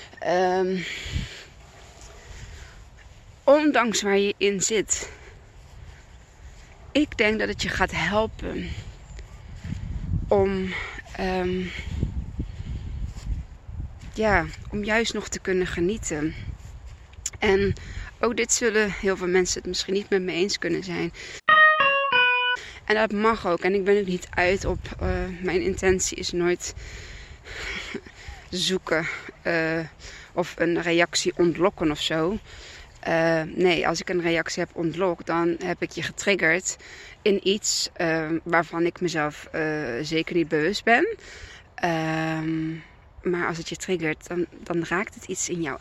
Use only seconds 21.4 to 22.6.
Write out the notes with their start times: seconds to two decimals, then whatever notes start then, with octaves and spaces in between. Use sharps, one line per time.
21.49 D#5
21.80 C#5
22.12 B4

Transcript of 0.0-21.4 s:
Um, ondanks waar je in zit. Ik denk dat het je gaat helpen om, um, ja, om juist nog te kunnen genieten. En ook dit zullen heel veel mensen het misschien niet met me eens kunnen zijn.